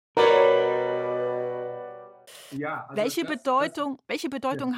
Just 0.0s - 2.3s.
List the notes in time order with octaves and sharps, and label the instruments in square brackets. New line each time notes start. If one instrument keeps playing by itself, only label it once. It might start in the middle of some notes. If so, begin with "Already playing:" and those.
[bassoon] B2 [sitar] G3 C#5 [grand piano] F#4 B4 D5 [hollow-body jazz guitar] A#4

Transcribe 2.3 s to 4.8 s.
Ja. ja also welche, das, Bedeutung, das, welche Bedeutung ja.